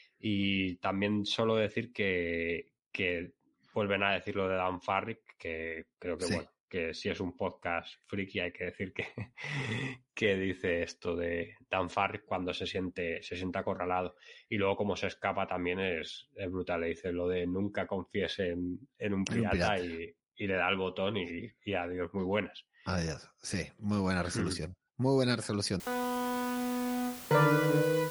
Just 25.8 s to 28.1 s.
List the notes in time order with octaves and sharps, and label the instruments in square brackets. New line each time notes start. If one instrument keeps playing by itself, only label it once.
[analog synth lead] B3
[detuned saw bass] D3 [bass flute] D#3 [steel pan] A#4 D5 [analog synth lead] B4